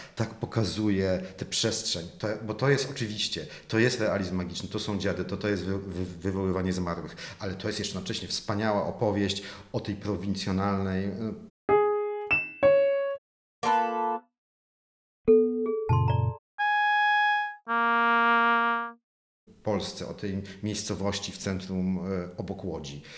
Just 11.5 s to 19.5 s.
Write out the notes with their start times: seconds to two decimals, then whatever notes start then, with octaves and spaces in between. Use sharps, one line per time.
11.69 G#4
12.31 E7
12.63 C#5
13.63 A#3 F4 A4 B4
15.28 B3 A4
15.66 G#4
15.89 F#2 A#2 C#3 A5 C6
16.08 D5 A#5
16.60 G#5
17.69 A#3